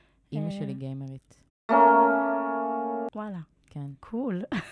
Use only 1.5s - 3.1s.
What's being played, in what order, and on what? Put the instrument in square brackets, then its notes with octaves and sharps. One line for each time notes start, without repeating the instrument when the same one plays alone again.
[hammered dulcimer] A3 A#3 C#4 A#4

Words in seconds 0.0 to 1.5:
אימא אה, שלי גיימרית.